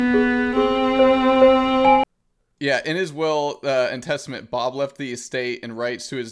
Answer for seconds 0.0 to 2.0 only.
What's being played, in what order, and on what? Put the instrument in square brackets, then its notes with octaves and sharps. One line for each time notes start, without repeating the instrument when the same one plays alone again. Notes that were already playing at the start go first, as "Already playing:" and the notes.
Already playing: [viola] B3
[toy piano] G#4
[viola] C4 [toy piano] G#4
[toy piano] C5
C5
G#5